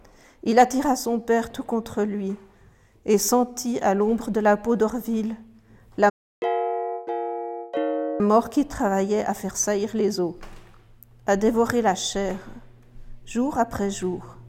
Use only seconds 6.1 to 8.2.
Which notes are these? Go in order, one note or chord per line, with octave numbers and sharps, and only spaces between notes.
F#4 A#4 F5 G#5
F4 A#4 F5 G#5
D#4 A#4 C#5 F5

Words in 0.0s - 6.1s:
Il attira son père tout contre lui et sentit à l'ombre de la peau d'Orville la